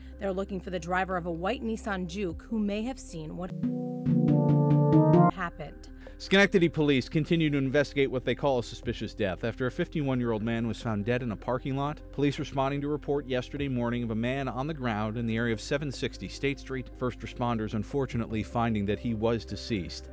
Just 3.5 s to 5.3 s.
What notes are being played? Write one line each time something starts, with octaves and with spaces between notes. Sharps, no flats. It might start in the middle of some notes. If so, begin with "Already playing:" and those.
Already playing: D#3 F#3
B3
D3 F3 A#3 B3
D3 D4
D3 D4
D3 D4
D#3 D#4
F3 F4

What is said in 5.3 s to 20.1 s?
happened. Schenectady police continue to investigate what they call a suspicious death after a 51 year old man was found dead in a parking lot. Police responding to a report yesterday morning of a man on the ground in the area of 760 State Street. First responders unfortunately finding that he was deceased.